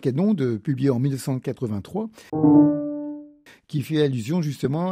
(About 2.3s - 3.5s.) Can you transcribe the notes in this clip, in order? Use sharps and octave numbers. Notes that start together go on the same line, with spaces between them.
D#3
D3
D4